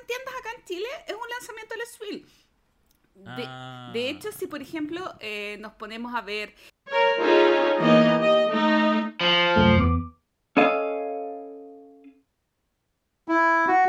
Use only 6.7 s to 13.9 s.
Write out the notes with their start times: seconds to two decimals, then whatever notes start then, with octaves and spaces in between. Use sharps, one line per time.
6.88 A#4 C#5
7.20 C#4 D#4 F4 G#4 A4 C#5
7.80 E3 A#3 B3 D#4 D#5
8.18 G4 D#5
8.49 A3 D#4
9.21 F3
9.56 C2 F#2 A3
9.77 E2 B3 D6
10.57 C#4 A4 D#5 F5
13.28 E4
13.68 F#4